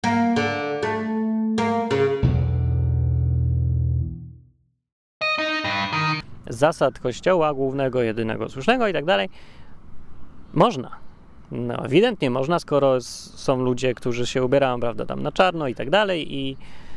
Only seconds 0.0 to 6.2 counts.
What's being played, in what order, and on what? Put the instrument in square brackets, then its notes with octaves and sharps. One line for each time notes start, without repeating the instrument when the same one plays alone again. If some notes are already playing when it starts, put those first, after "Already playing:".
[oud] A#3
D3
A3
A#3
C#3
[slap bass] B1 E2 D3
[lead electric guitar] D#5
D#4
G2
D#3